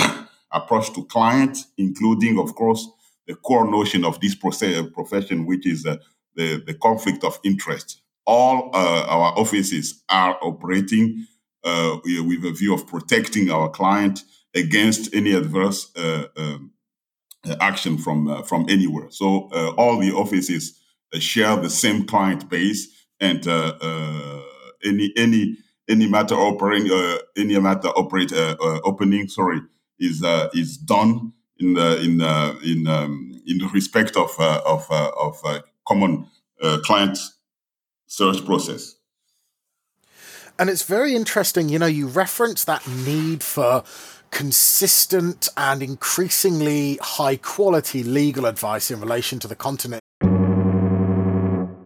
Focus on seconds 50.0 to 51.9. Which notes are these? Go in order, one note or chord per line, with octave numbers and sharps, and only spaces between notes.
G2 F#3